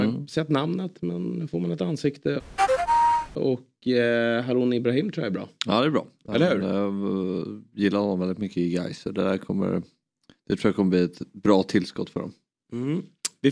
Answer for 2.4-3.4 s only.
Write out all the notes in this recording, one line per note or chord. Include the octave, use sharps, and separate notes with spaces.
G5
C5
F5
A#5